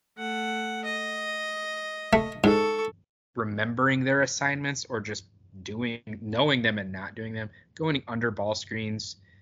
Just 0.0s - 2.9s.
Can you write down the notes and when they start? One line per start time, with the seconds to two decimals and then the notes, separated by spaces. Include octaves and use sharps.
0.17 A3 F#5
0.85 D#5
2.13 A3
2.44 G#2 A4 C#6